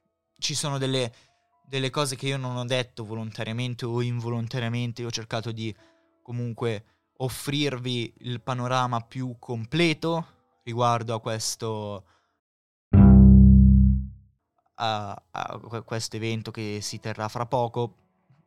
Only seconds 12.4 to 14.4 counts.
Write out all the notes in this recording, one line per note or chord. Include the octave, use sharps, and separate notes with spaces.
C2 G2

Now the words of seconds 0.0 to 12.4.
ci sono delle delle cose che io non ho detto volontariamente o involontariamente, io ho cercato di comunque offrirvi il panorama più completo riguardo a questo,